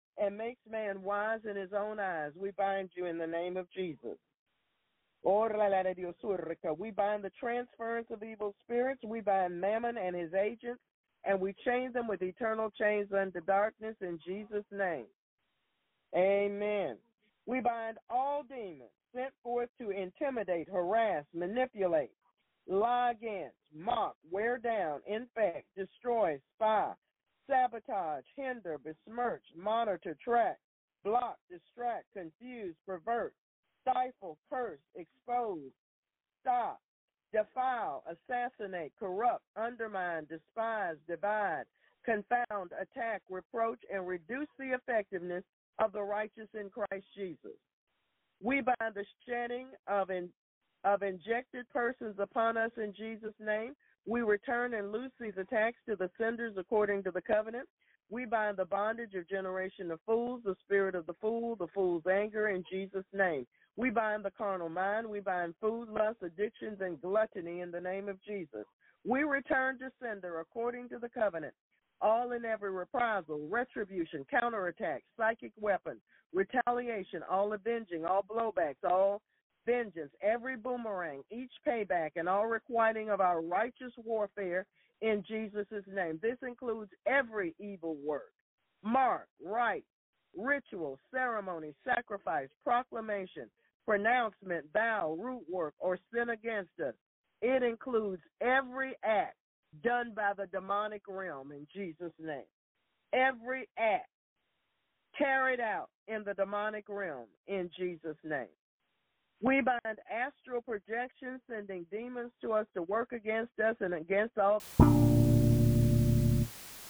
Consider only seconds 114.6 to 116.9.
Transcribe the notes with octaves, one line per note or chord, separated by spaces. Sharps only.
D1 A#2 D4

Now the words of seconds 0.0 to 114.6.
and makes man wise in his own eyes. We bind you in the name of Jesus. We bind the transference of evil spirits. We bind Mammon and his agents and we chain them with eternal chains unto darkness in Jesus' name. Amen. We bind all demons sent forth to intimidate, harass, manipulate, lie against, mock, wear down, infect, destroy, spy, sabotage, hinder, besmirch, monitor, track, block, distract, confuse, pervert, stifle, curse, expose, stop, defile, assassinate, corrupt, undermine, despise, divide, confound, attack, reproach, and reduce the effectiveness of the righteous in Christ Jesus. We bind the shedding of, in, of injected persons upon us in Jesus' name. We return and loose these attacks to the senders according to the covenant. We bind the bondage of generation of fools, the spirit of the fool, the fool's anger in Jesus' name. We bind the carnal mind. We bind food, lust, addictions, and gluttony in the name of Jesus. We return to sender according to the covenant. All in every reprisal, retribution, counterattack, psychic weapon, retaliation, all avenging, all blowbacks, all vengeance, every boomerang, each payback, and all requiting of our righteous warfare in Jesus' name. This includes every evil work, mark, rite, ritual, ceremony, sacrifice, proclamation, pronouncement, vow, root work, or sin against us. It includes every act done by the demonic realm in Jesus' name. Every act carried out in the demonic realm in Jesus' name. We bind astral projections, sending demons to us to work against us and against all